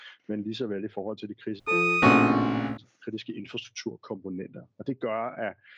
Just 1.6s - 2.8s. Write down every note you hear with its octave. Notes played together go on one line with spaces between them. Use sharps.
F3 A4 D#6
A1 A#2 C#3 A3 C4 D4 F#4 C#6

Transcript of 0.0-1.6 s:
men lige så vel i forhold til de